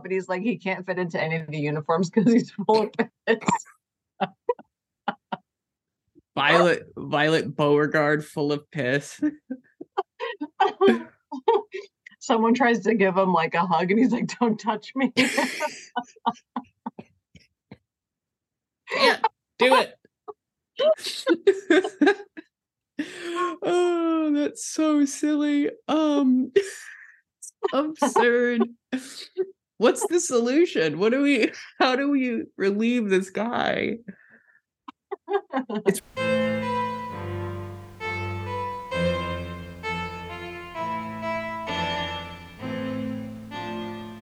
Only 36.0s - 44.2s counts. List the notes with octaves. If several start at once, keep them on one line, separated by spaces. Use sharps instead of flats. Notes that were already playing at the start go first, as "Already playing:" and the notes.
A2 E3 C5
B4
G2 D3 F3
G2 F3 A4
B4
F2 E3 C5
F2 E3 A4
F4
A2 E3 E4
E4
F2 E3 D4
A2 E3 C4
A2 F3 D4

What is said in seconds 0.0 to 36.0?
but he's like he can't fit into any of the uniforms because he's full of pits. Violet, Violet Beauregarde, full of piss. Someone tries to give him like a hug, and he's like, "Don't touch me." Can't do it. oh, that's so silly. Um, absurd. What's the solution? What do we? How do we relieve this guy? It's